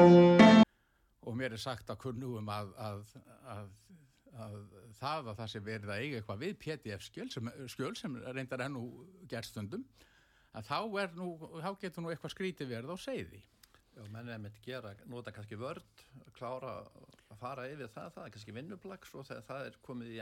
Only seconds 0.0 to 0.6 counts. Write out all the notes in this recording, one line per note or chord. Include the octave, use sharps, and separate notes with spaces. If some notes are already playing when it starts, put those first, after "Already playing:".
Already playing: F3
A3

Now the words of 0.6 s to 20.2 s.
og mér er sagt að kunnugum að, að, að, að það að það sem verið að eiga eitthvað við PDF skjöl sem, skjöl sem reyndar ennú gerstundum að þá, nú, þá getur nú eitthvað skrítið verið á segði. Já, menn er myndið gera, nota kannski vörd, klára að fara yfir það, það er kannski vinnuplags og þegar það er komið í